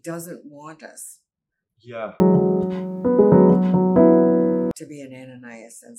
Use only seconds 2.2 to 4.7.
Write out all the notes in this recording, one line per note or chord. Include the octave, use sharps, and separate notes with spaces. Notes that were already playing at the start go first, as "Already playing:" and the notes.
Already playing: E3 F#3 G#3
F#3
B3
G#3
F#3 B3
F#3
F#3
B3 E4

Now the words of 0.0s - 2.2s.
doesn't want us Yeah.